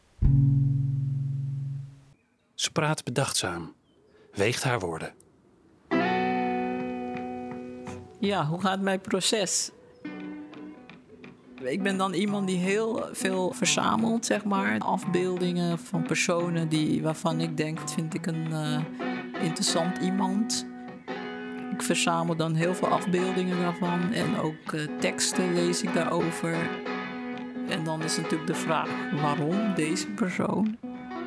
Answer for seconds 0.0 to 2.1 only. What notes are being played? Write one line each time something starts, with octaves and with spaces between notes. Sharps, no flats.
A#2 C#3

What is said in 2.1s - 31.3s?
Ze praat bedachtzaam, weegt haar woorden. Ja, hoe gaat mijn proces? Ik ben dan iemand die heel veel verzamelt, zeg maar. Afbeeldingen van personen die, waarvan ik denk, dat vind ik een uh, interessant iemand. Ik verzamel dan heel veel afbeeldingen daarvan en ook uh, teksten lees ik daarover. En dan is natuurlijk de vraag, waarom deze persoon?